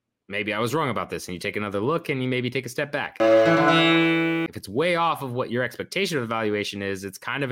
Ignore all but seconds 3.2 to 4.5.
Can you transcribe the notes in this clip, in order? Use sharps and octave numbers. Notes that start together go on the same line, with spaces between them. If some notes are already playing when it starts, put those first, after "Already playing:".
Already playing: A2
E3
D3
E3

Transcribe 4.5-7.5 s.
If it's way off of what your expectation of the valuation is, it's kind of